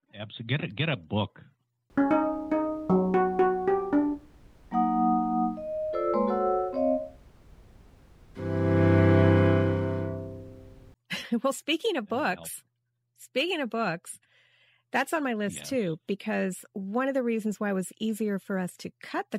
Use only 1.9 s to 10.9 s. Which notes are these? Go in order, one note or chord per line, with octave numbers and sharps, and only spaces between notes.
C#4
D#4
D#4
F#3
F#4
F#4
G4
D4
F#3 A#3 D#4 F#5 D#6
D#5
F4 A4 C5 D5 E6
G#3 A#3 B4 C#5 C6
F#4 A4 C5 C#5 F#5 E6
C4 C#5 D#5 F5
G2 C3 E3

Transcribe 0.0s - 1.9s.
Absolutely. Get a, get a book.